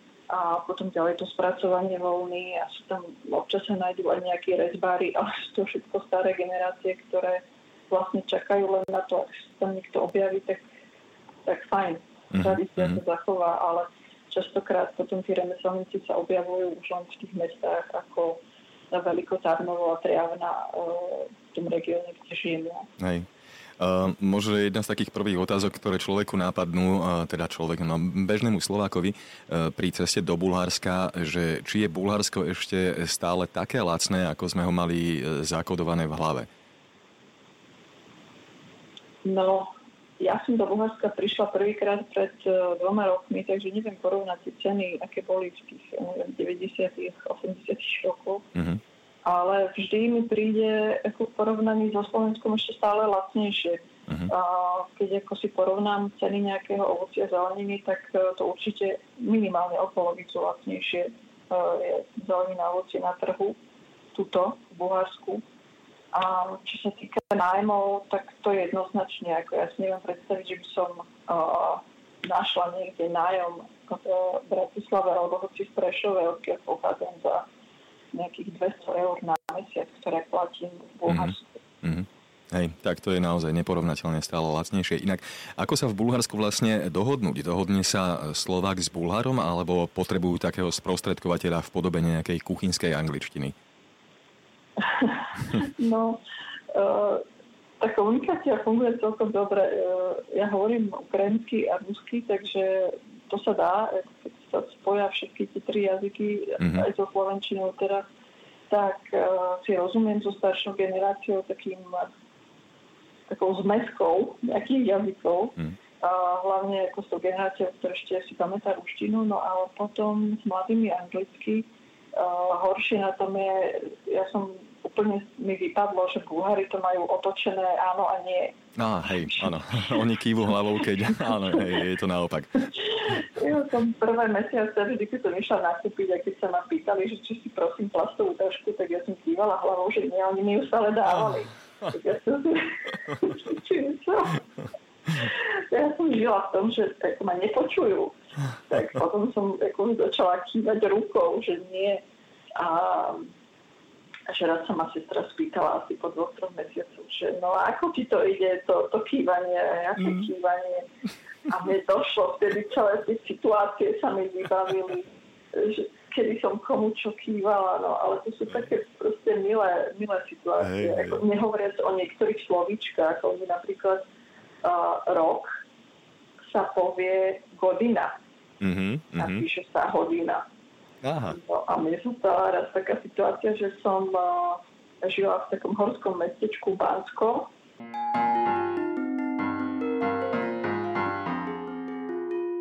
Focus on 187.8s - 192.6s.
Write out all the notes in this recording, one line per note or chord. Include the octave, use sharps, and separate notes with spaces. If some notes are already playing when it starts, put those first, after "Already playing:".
Already playing: A#2
G#5
A#2 G#5
F4
G2
F4
D#4
C4
D#4
G2 D#4
C4
A#4
G2 F5
C5
A#2
F4
G#2 F4
F5
G2
D4
F2 C4
G#4
C4
G#4
F4
F4